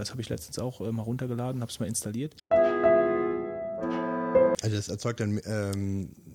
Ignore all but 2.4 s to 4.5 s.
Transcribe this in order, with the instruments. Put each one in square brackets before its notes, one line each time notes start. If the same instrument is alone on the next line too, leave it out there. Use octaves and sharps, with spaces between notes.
[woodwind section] E3 B3 F4 G#4 [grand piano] E5
[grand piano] E5
[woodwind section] A2 F3 B3 E4
[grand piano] C5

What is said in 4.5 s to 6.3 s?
Also das erzeugt dann, ähm,